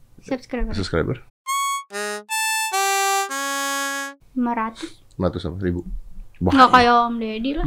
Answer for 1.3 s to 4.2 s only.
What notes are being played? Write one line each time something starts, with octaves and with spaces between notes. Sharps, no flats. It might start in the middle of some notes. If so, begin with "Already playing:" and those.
C#6
G#3
A5
G4
C#4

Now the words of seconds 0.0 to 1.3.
Subscriber. Subscriber?